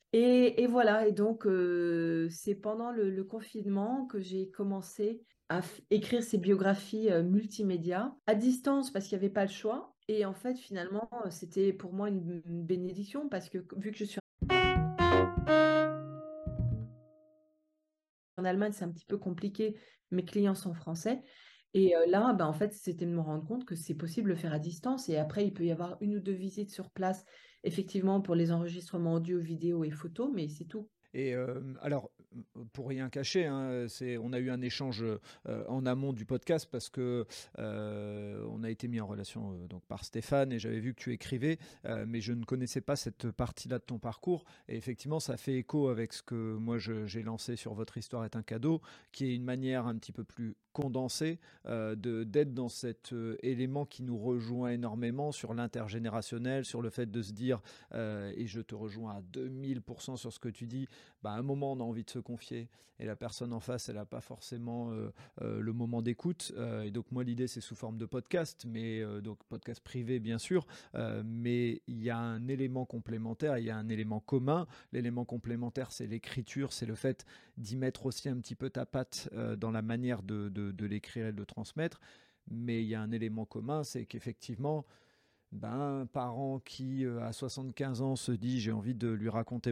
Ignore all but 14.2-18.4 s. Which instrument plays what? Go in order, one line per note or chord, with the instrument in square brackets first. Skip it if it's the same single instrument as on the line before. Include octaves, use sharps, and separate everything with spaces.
[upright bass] C#3
[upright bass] C3 [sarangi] F#4
[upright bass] C#3
D#3
[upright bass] F2 [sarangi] F4
[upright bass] F#2
C#3
[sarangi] D#4
[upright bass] C3
A#2
A2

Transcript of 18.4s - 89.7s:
en Allemagne, c'est un petit peu compliqué. Mes clients sont français. Et euh, là, bah, en fait, c'était de me rendre compte que c'est possible de le faire à distance. Et après, il peut y avoir une ou deux visites sur place, effectivement, pour les enregistrements audio, vidéo et photos, mais c'est tout. Et euh, alors, pour rien cacher, hein, on a eu un échange euh, en amont du podcast parce que euh, on a été mis en relation donc par Stéphane et j'avais vu que tu écrivais, mais je ne connaissais pas cette partie-là de ton parcours. Et effectivement, ça fait écho avec ce que moi j'ai lancé sur Votre histoire est un cadeau, qui est une manière un petit peu plus condensée euh, d'être dans cet élément qui nous rejoint énormément sur l'intergénérationnel, sur le fait de se dire, et je te rejoins à 2000% sur ce que tu dis, bah, à un moment, on a envie de se confier et la personne en face, elle n'a pas forcément euh, euh, le moment d'écoute. Euh, et donc, moi, l'idée, c'est sous forme de podcast, mais donc podcast privé, bien sûr. mais il y a un élément complémentaire, il y a un élément commun. L'élément complémentaire, c'est l'écriture, c'est le fait d'y mettre aussi un petit peu ta patte dans la manière de, de l'écrire et de le transmettre. Mais il y a un élément commun, c'est qu'effectivement, ben, un parent qui, euh, à 75 ans, se dit j'ai envie de lui raconter